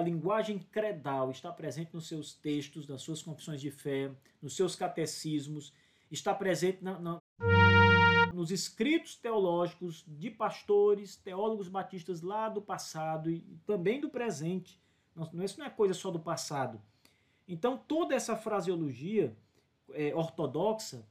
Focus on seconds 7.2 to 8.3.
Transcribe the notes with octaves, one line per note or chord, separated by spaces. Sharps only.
G2 F3 A#4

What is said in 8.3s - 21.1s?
nos escritos teológicos de pastores, teólogos batistas lá do passado e também do presente. Não, isso não é coisa só do passado. Então, toda essa fraseologia é, ortodoxa,